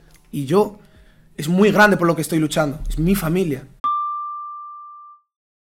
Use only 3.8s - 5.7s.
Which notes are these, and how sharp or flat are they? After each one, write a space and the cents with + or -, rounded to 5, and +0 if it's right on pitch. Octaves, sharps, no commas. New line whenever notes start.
D6 +10